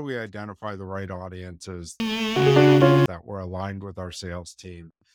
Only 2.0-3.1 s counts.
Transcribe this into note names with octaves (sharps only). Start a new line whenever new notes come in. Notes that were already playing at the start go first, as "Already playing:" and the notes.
Already playing: A3
C#3 F#4
G#4
D4 F#4
C#3 C#4 F4